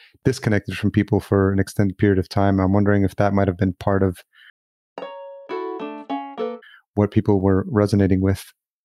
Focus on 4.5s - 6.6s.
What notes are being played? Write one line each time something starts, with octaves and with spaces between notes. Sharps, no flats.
C#5 A#5
E4 F#4 A4
A3 D4
C#4 F5
A#3 A4 B4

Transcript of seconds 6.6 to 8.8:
what people were resonating with.